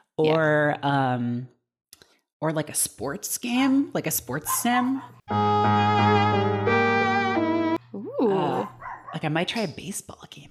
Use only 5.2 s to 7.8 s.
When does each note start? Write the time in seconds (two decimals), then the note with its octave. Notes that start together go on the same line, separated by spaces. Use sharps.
5.30 G#2 G#4
5.64 G#2
5.99 G#2
6.32 G3
6.67 A#3 G4
7.01 A#3
7.35 D#4 E4